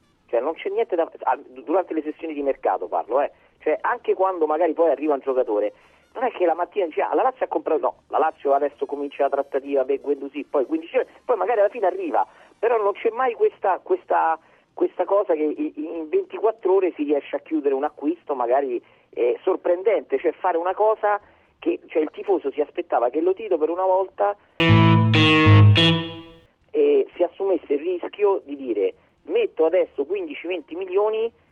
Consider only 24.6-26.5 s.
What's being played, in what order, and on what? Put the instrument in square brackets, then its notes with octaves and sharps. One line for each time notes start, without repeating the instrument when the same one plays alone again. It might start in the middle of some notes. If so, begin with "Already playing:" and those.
Already playing: [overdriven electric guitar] E3
[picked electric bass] A2
[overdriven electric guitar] D#3
[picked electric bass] G#2
[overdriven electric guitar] E3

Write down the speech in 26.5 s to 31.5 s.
eh, si assumesse il rischio di dire metto adesso 15-20 milioni